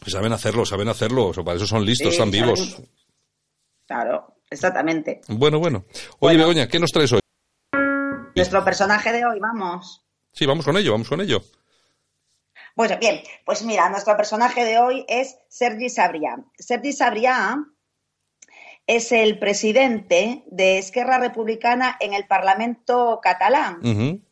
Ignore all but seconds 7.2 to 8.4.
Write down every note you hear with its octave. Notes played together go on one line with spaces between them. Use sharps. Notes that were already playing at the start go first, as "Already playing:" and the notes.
C#4